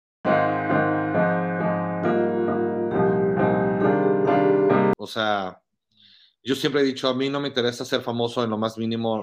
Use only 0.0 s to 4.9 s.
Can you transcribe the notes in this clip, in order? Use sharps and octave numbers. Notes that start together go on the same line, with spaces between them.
G#2 D#3 G#3 C4 D#4 F4
G#2 D#3 G#3 C4 F4
G#2 F3 G#3 C4
G#2 F3 G#3 C4
G#2 G3 A#3 D#4 F4
G#2 G3 A#3 D#4
C2 A#2 F3 C4 D#4 G4
C2 A#2 F3 C4 D#4
C3 D#3 G3 D4 F4 G#4
G4
C3 D#3 G3 D4 F4 F5
C3 G3 A#3 D#4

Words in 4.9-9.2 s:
O sea, yo siempre he dicho, a mí no me interesa ser famoso en lo más mínimo.